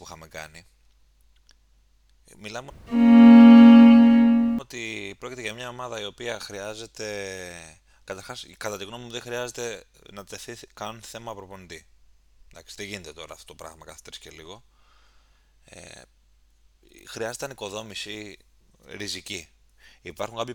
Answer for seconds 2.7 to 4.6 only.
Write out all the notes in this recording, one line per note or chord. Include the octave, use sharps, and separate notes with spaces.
A#3 C#4